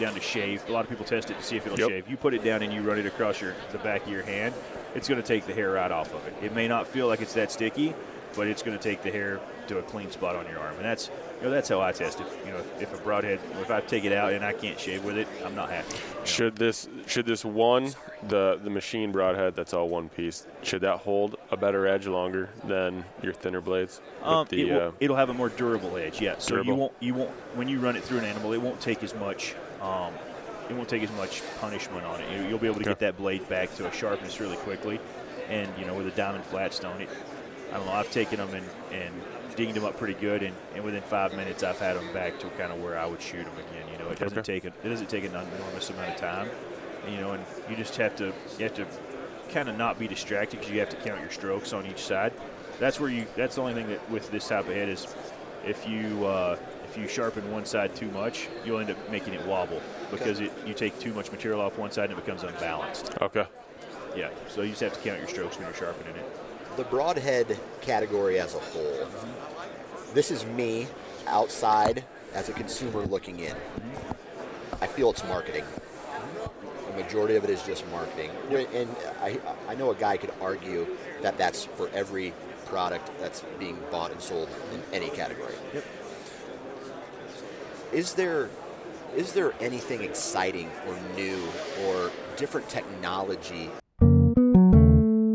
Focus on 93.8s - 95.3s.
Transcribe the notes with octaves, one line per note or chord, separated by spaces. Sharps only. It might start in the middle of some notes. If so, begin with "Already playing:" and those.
F2 C#3 A#3
B3
F#3
D#2 C#3 A3